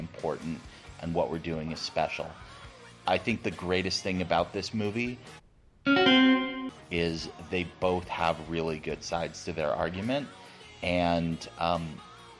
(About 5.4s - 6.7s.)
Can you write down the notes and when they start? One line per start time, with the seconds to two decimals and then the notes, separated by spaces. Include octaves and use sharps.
5.87 C#4
5.96 F#4
6.06 C4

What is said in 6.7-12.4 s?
is they both have really good sides to their argument, and um,